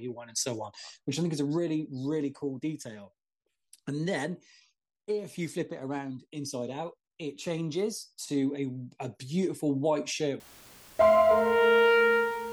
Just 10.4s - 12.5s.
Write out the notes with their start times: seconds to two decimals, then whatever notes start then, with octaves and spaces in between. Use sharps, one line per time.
10.99 E5 F5 C6
11.31 A3 A#4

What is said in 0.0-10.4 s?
he won, and so on, which I think is a really, really cool detail. And then if you flip it around inside out, it changes to a, a beautiful white shirt